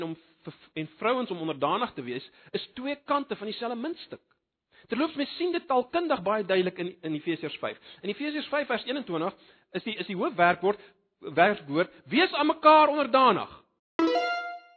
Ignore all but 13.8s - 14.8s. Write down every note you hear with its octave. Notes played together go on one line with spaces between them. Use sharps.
E4
B4
F5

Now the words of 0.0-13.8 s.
om en vrouens om onderdanig te wees, is twee kante van dieselfde muntstuk. Terloops, mens sien dit taalkundig baie duidelik in in Efesiërs 5. In Efesiërs 5 vers 21 is die is die hoofwerkwoord werkwoord wees aan mekaar onderdanig.